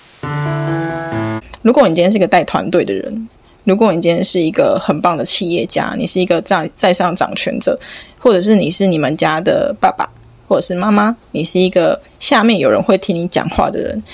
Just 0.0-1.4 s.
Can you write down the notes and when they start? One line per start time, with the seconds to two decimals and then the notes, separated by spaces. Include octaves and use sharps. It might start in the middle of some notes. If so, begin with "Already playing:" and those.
0.23 D3
0.45 E4
0.67 E3
0.89 E4
1.12 A2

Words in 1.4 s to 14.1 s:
如果你今天是个带团队的人。如果你今天是一个很棒的企业家，你是一个在在上掌权者，或者是你是你们家的爸爸或者是妈妈，你是一个下面有人会听你讲话的人。